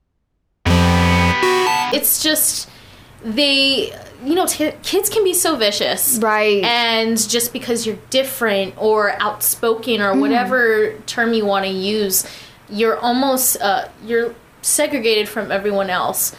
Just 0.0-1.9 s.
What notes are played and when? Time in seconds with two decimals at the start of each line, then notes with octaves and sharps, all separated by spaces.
0.66 F2 F3 B3 G4
1.43 F#4
1.67 A5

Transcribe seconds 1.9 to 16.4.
it's just they, you know, t- kids can be so vicious, Right. And just because you're different or outspoken or whatever term you want to use, you're almost uh, you're segregated from everyone else.